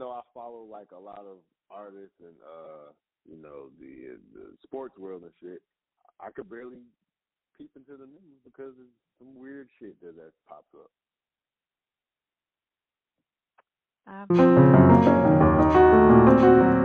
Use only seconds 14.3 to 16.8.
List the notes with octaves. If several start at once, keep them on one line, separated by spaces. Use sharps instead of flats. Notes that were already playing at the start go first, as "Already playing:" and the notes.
Already playing: F3
C4
C#3
F#2
A#3
C#4
D#3
D#2
D#4
F#4
A3
A#2
C4
F#4
F#3